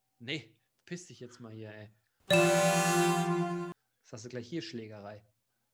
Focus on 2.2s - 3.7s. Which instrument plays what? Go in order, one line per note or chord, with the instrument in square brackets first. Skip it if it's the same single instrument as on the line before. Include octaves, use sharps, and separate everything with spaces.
[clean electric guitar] E3 F3 [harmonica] G3 B3 G4 [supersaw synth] F4 [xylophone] D5 E7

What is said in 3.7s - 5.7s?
Das hast du gleich hier Schlägerei.